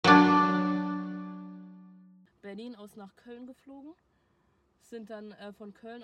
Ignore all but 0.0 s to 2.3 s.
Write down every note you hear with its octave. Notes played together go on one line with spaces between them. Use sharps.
F#3 D4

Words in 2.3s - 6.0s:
Berlin aus nach Köln geflogen, sind dann äh, von Köln